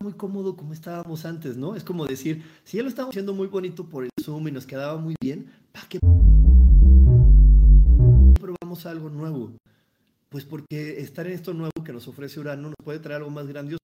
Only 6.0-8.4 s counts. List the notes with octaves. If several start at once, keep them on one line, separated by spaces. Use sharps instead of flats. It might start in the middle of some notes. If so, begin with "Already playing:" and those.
F2
G#1
B1
F#1
C2
B2
G1
G1
A#1
B2
C2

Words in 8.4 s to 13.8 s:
probamos algo nuevo? Pues porque estar en esto nuevo que nos ofrece Urano nos puede traer algo más grandioso.